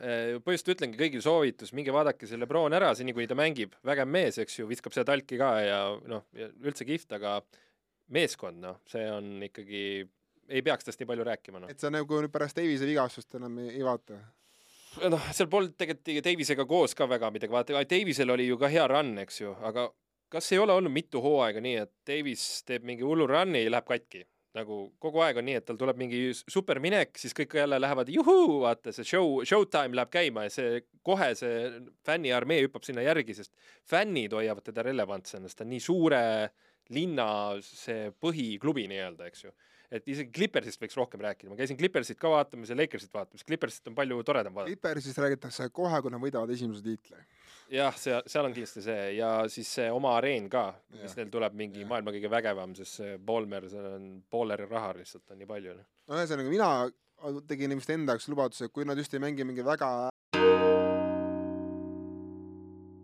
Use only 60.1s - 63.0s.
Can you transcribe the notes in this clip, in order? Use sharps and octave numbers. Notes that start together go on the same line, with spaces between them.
F#2 D#4